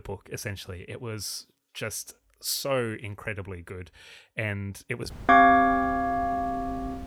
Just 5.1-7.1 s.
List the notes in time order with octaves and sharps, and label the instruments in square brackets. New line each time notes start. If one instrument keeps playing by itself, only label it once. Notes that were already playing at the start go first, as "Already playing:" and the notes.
[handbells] C4 G4 F5 C#6 D6 G#6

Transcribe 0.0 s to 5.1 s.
book, essentially. It was just so incredibly good. And it was